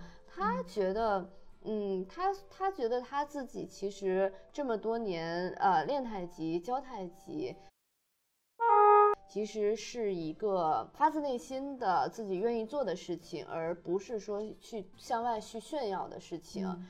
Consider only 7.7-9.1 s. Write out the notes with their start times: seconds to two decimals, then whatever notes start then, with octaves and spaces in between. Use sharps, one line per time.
8.61 A#4
8.70 G#4